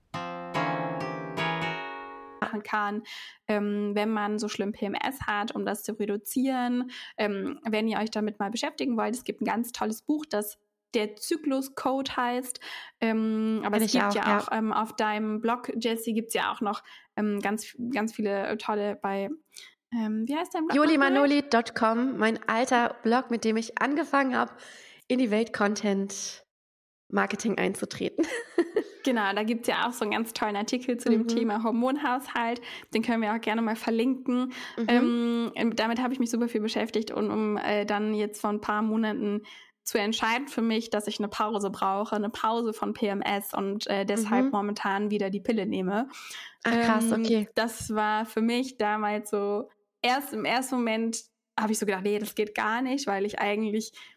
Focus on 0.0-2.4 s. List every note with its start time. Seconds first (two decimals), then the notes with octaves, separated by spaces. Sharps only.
0.14 F3 C4
0.54 D3 E3 F3 A#3 C4 C#4
1.00 G4
1.37 E3 G#4 A#4 B4 C#5
1.61 F#4 A#4